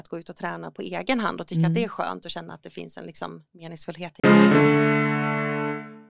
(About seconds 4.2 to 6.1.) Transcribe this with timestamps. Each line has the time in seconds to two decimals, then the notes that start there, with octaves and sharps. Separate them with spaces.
4.23 C#3 F3 G#3 C#4
4.51 D3 A3